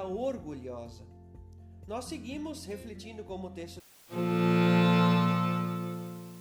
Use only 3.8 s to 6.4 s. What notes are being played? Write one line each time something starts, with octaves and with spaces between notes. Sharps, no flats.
A#2 F3 A4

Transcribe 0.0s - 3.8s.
orgulhosa. Nós seguimos refletindo como texto